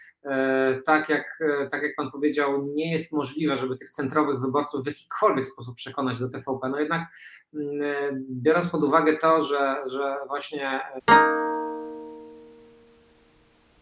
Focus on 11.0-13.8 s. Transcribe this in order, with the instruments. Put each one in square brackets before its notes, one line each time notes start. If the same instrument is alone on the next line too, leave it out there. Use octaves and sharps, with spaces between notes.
[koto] A#3 D#4